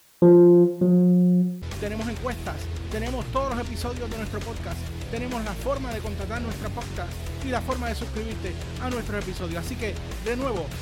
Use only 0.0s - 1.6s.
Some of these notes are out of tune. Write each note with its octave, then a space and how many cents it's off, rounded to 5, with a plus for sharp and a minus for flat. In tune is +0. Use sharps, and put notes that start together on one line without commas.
F3 +0
F3 +45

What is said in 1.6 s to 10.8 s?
Tenemos encuestas, tenemos todos los episodios de nuestro podcast, tenemos la forma de contratar nuestra podcast y la forma de suscribirte a nuestros episodios. Así que, de nuevo,